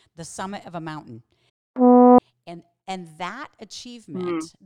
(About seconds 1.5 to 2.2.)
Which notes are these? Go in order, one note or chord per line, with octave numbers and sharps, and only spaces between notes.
B3